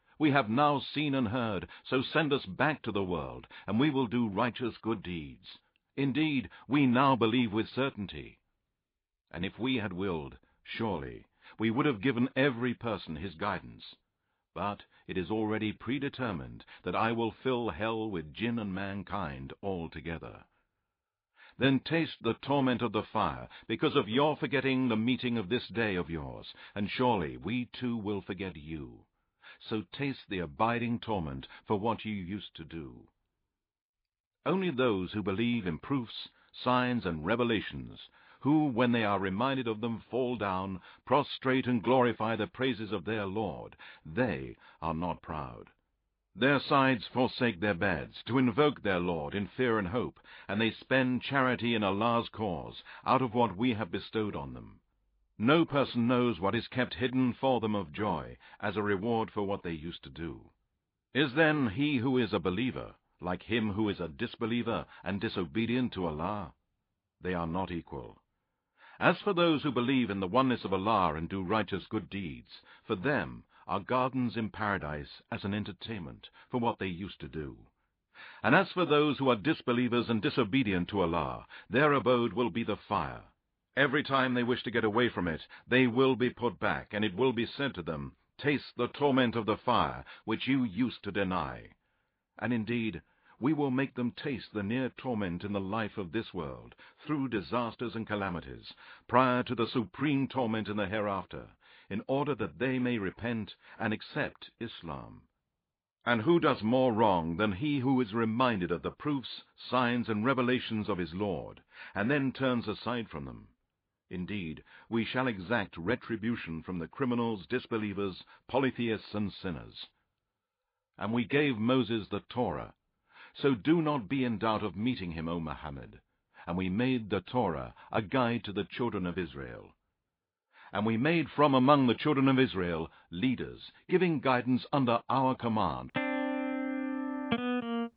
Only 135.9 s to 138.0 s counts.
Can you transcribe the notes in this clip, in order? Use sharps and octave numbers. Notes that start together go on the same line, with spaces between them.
C4 D4
A#3
B3
A#3